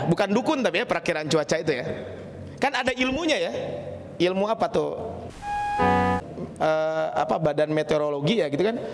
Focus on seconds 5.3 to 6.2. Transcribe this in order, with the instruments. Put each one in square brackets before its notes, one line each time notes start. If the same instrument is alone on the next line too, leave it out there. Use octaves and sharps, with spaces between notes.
[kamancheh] G#5
[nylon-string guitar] F#2 G#4 [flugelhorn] B3